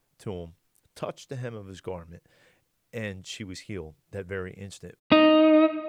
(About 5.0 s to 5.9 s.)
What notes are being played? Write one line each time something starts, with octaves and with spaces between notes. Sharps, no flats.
D#4